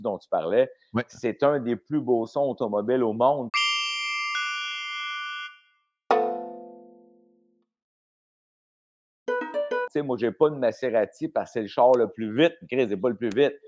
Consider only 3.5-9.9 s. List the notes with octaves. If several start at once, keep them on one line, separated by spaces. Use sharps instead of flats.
D6 C7 D7 F7 G7
F#6
F3 A3 B3
B4
D#4
D5
B4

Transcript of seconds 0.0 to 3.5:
dont tu parlais, c'est un des plus beaux sons automobiles au monde.